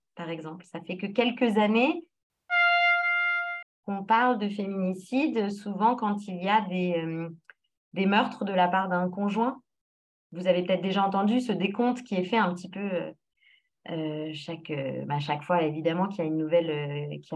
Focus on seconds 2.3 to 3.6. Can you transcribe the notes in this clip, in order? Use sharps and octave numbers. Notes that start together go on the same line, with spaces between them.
F5
F5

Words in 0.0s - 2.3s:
par exemple. Ça fait que quelques années